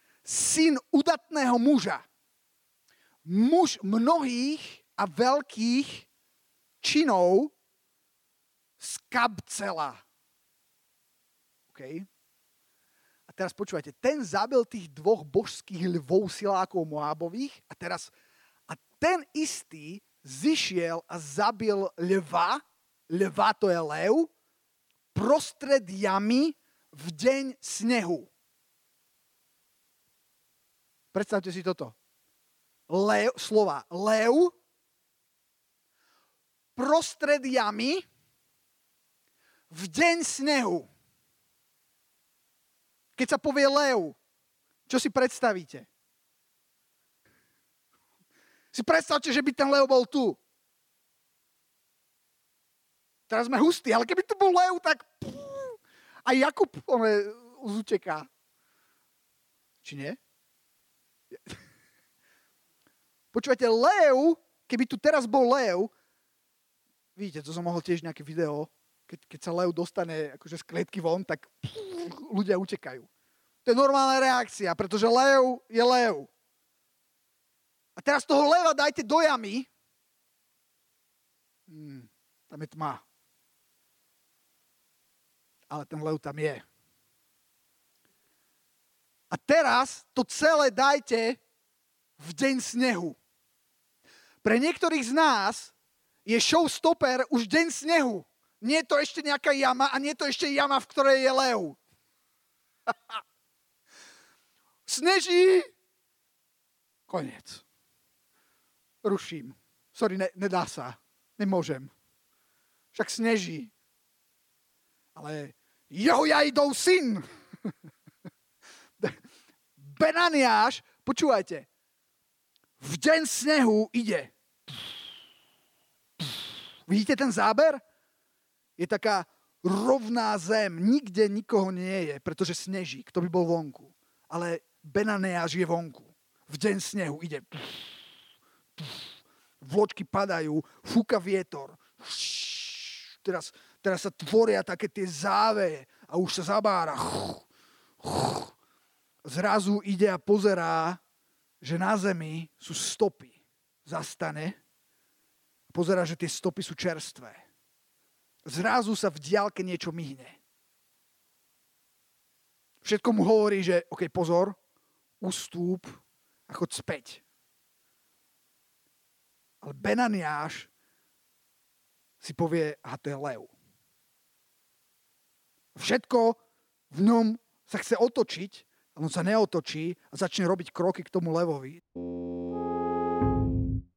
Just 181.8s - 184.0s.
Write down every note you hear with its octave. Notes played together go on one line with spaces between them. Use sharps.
F2
G#4
D1 G#1 C4